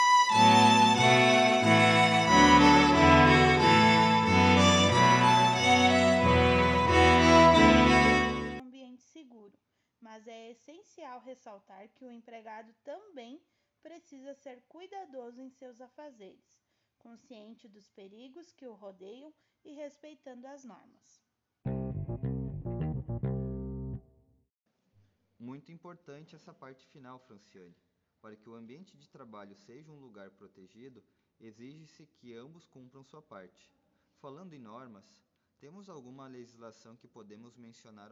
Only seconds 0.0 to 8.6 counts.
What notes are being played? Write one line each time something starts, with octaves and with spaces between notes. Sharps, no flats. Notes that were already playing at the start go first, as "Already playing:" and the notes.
Already playing: B5
A2 F#3 B3 A5
B2 A3 F#5
A2 E3 A3 F#5
D2 D3 F#3 B3 B5
A4
E2 D3 B3 E4
F#4
A2 E3 A3 A4
F#2 E3 B3 A4
D5
B2 F#3 A3 B5
A5
F#2 F#3 B3 F#5
E5
E2 B2 F#3 B3 B4
E2 E3 B3 F#4
E4
D2 D3 B3 E4
F#4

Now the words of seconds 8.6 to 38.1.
ambiente seguro, mas é essencial ressaltar que o empregado também precisa ser cuidadoso em seus afazeres, consciente dos perigos que o rodeiam e respeitando as normas. Muito importante essa parte final, Franciane. Para que o ambiente de trabalho seja um lugar protegido, exige-se que ambos cumpram sua parte. Falando em normas, temos alguma legislação que podemos mencionar